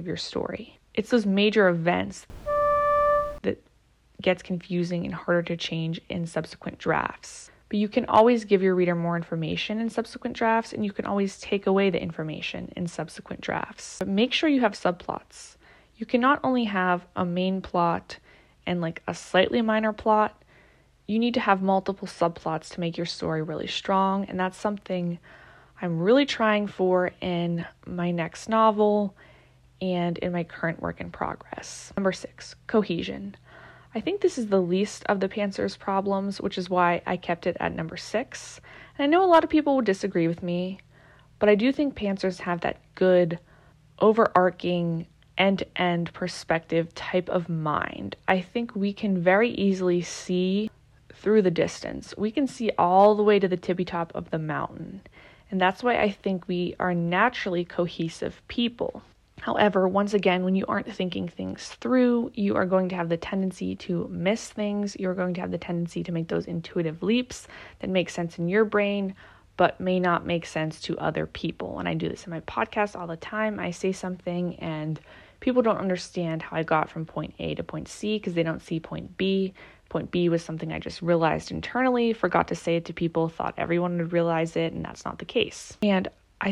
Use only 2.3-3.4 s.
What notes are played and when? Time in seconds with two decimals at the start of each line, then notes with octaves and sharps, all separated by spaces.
2.47 D5